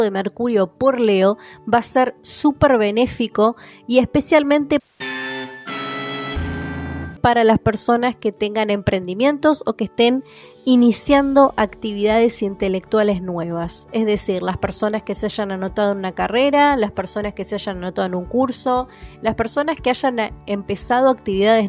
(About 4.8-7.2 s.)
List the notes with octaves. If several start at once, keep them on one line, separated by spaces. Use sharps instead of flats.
C3 A5
C2 C#3 E5
E2 G4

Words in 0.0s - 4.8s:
de Mercurio por Leo va a ser súper benéfico y especialmente